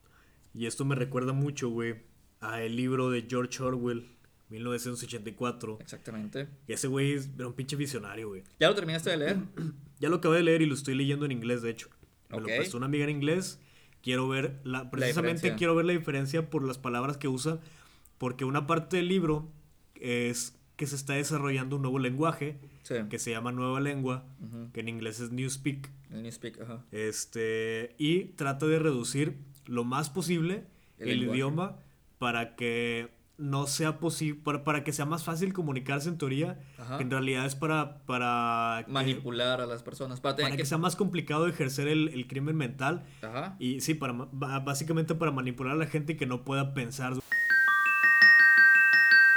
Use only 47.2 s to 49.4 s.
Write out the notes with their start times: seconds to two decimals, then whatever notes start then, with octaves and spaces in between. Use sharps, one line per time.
47.32 A#6
47.50 G6
47.68 D6
47.86 E7
48.03 A#6
48.22 A#6
48.39 G6
48.58 G6
48.75 E7
48.93 A#6
49.11 G6